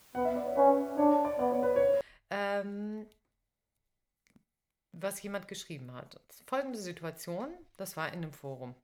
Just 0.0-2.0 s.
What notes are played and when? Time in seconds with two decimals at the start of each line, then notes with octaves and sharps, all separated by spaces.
0.15 B3 F#5
0.25 E5
0.36 D5
0.46 C#5
0.57 C#4 B4
0.97 D4 C#5
1.25 D5
1.39 B3 D5
1.52 C#5
1.63 B4
1.76 C#5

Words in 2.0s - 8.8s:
ähm, was jemand geschrieben hat. Folgende Situation, das war in einem Forum.